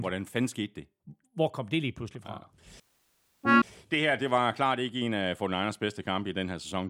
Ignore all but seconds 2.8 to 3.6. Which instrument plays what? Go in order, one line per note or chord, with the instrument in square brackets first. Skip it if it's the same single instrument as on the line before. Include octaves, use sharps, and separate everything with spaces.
[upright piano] A#2 [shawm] C#4